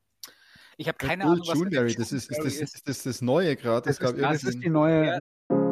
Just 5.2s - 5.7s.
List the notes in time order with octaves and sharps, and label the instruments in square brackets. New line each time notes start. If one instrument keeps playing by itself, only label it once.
[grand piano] C#3 F3 G#3